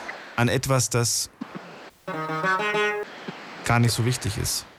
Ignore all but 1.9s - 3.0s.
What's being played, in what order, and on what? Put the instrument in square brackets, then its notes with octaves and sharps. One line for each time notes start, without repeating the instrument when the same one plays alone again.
[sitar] F#3
D#3
D#3
F#3
G#3
G#3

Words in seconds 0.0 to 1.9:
an etwas, das